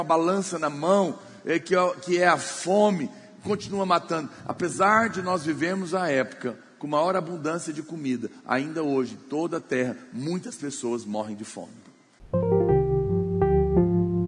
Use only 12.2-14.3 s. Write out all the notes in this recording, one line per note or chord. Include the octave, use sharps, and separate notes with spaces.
G#2 F3 C5
A#4
G4
F4
C2 C3 D#3 G4
G2 F3
D2 D3 F3 G4
G#2 F3 F4